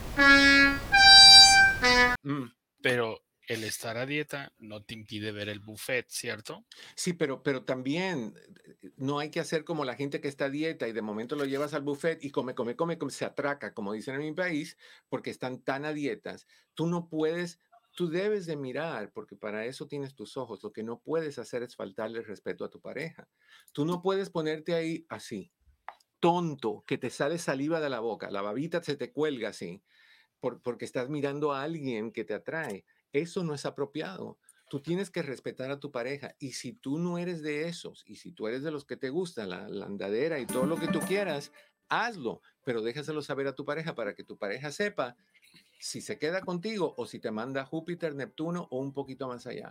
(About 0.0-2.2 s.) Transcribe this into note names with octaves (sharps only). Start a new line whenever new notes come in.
C#4
G5
B3